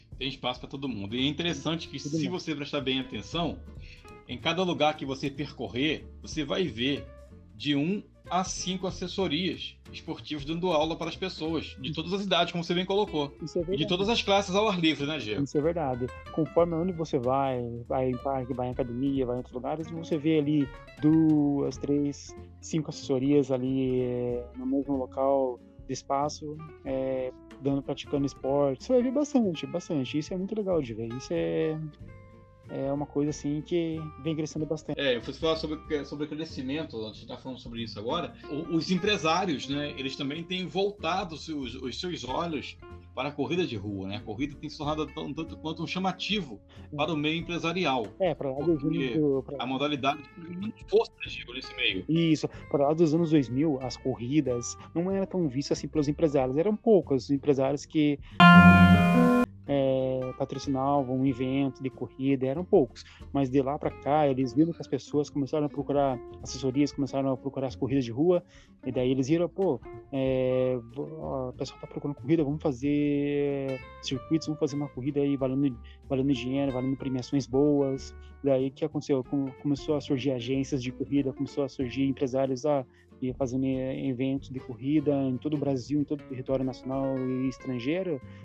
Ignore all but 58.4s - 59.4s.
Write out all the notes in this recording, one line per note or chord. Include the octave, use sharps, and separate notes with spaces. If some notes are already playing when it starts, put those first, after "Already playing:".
Already playing: F3 F4
F#2
F3
G#3
B3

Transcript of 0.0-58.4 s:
Tem espaço para todo mundo. E é interessante que, se você prestar bem atenção, em cada lugar que você percorrer, você vai ver de um a cinco assessorias esportivas dando aula para as pessoas, de todas as idades, como você bem colocou. É de todas as classes ao ar livre, né, Gê? Isso é verdade. Conforme onde você vai, vai em parque, vai em academia, vai em outros lugares, você vê ali duas, três, cinco assessorias ali é, no mesmo local de espaço, é, dando, praticando esporte. Você vai ver bastante, bastante. Isso é muito legal de ver. Isso é é uma coisa assim que vem crescendo bastante. É, você fala sobre, sobre crescimento, a gente está falando sobre isso agora. Os empresários, né, eles também têm voltado os seus, os seus olhos para a corrida de rua, né? A corrida tem se tornado tanto quanto um chamativo para o meio empresarial. É, para lá dos anos, pra... a modalidade tem força digo, nesse meio. Isso, para lá dos anos 2000, as corridas não eram tão vistas assim pelos empresários, eram poucos os empresários que